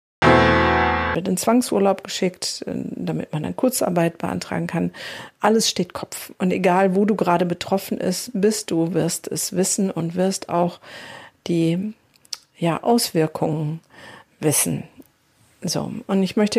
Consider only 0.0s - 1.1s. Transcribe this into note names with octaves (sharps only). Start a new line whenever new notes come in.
E2 B2 A3 C4 E4